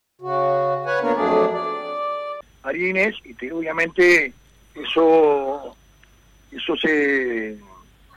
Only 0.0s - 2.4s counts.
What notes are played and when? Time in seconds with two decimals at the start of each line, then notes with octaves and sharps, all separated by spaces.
0.21 C#3 F#4
0.86 B4 C#5 F#5 G#5
1.01 D2 A#3 B3 D4 A#4 C#5
1.15 F2 F#3 A3 D4 G#4 D5
1.52 D5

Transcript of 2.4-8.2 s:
Arines y obviamente eso eso se